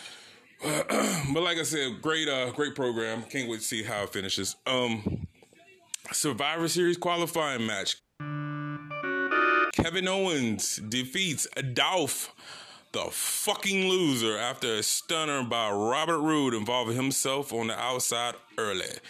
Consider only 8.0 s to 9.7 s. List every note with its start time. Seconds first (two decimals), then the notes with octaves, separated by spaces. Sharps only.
8.20 D3
8.91 D5
9.03 C#4 F#4
9.31 D#4 F4 F#4 A4 D5 D#5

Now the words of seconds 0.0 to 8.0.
but like I said, great, uh, great program. Can't wait to see how it finishes. Um, Survivor Series qualifying match.